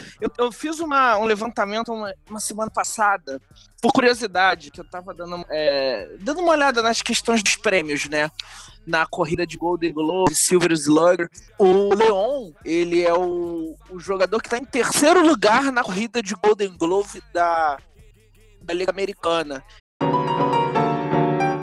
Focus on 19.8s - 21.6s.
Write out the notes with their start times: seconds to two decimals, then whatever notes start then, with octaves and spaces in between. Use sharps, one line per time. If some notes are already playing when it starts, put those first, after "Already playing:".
20.01 D#2 C#3 F#3 B3 A#5
20.13 B5
20.27 A#5
20.37 D#2 C#3 F#3 B3 B5
20.53 A#4 A#5
20.75 D#2 D3 F#3 A#3 A4 A5
21.11 D#2 D3 F#3 A#3
21.40 G5